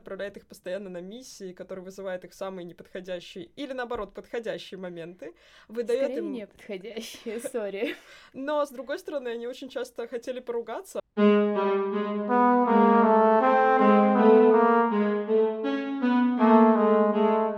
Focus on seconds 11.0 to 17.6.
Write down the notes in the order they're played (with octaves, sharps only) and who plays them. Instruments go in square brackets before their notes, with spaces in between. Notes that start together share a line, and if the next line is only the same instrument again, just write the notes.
[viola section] G#3
G3
G#3
[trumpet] B3
[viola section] G#3 [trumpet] A#3
[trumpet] A3
[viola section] A3 [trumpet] C4
[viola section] G#3 [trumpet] C4
[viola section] A3 [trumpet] B3
[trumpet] A#3
[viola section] G#3
A3
C#4
B3
[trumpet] A3 [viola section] A#3
[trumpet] G#3 [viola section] A3
[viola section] G#3 [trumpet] A3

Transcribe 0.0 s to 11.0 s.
отправляет их постоянно на миссии, которая вызывает их в самые неподходящие или, наоборот, подходящие моменты. Выдает Скорее им... неподходящие, сори. Но, с другой стороны, они очень часто хотели поругаться,